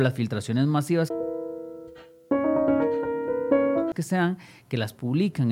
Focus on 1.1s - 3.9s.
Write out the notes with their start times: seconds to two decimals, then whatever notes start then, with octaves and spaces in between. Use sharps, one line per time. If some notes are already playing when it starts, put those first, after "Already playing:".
Already playing: E4 A#4 E5
1.20 B4
2.31 C#4 C#5
2.44 D#4 D#5
2.56 D#4 D#5
2.68 C#4 C#5
2.80 A#4
3.03 A#4
3.28 B4
3.51 C#4 C#5
3.75 E4 E5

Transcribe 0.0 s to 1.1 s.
las filtraciones masivas